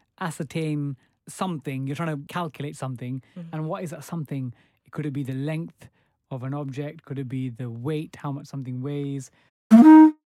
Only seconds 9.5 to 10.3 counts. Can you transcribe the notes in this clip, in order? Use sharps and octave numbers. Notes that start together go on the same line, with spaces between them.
A3
A#3
D#4